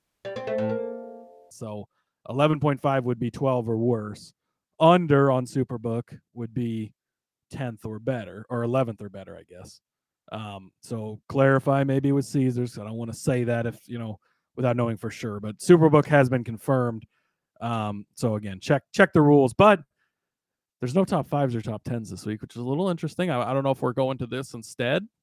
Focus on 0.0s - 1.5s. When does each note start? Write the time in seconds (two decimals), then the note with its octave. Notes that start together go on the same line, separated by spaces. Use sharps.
0.25 G3
0.36 C4
0.47 A3
0.58 A2
0.69 A#3